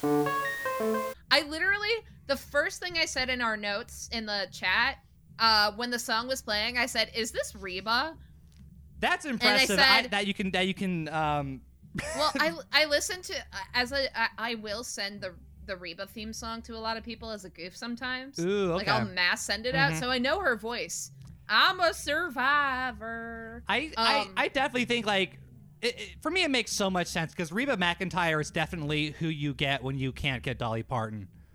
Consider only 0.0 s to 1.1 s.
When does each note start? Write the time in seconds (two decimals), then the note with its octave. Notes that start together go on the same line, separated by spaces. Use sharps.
0.03 D3
0.26 C#5
0.45 A#6
0.65 C5
0.80 A3
0.94 C5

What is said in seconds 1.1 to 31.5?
I literally the first thing I said in our notes in the chat uh, when the song was playing, I said, "Is this Reba?" That's impressive. I- that you can that you can. Um, Well, I I listened to as a I, I will send the the Reba theme song to a lot of people as a goof sometimes. Ooh, okay. Like. I'll mass send it out, Mhm. so I know her voice. I'm a survivor. I, Um, I I definitely think like. It, it- for me, it makes so much sense because Reba McEntire is definitely who you get when you can't get Dolly Parton.